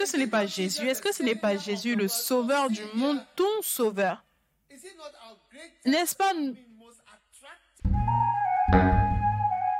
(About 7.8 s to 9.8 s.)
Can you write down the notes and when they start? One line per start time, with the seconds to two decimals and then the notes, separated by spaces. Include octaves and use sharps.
7.85 G#2
7.94 A#2 G#5
8.07 A#5
8.20 G#5
8.33 G#5
8.45 F#5
8.56 G#5
8.68 F2
8.72 F#2 G#5
8.92 G#2
9.10 G#2
9.50 F#5
9.61 G#5